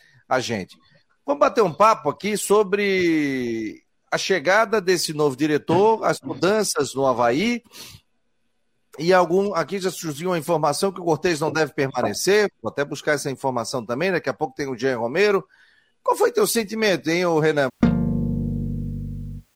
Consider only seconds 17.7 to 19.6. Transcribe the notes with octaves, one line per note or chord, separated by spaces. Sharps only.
G1 F3 A#3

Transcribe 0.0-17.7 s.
a gente. Vamos bater um papo aqui sobre a chegada desse novo diretor, as mudanças no Havaí. E algum. Aqui já surgiu uma informação que o Cortez não deve permanecer. Vou até buscar essa informação também. Daqui a pouco tem o Jean Romero. Qual foi teu sentimento, hein, Renan?